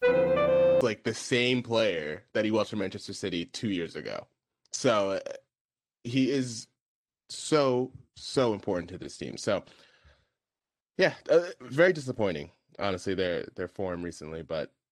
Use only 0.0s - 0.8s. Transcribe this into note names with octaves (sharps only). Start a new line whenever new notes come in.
E2 D3 F3 C4 B4
C5
C5
D5
C5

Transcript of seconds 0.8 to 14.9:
like the same player that he was for Manchester City two years ago. So he is so so important to this team. So yeah, uh, very disappointing, honestly. Their their form recently, but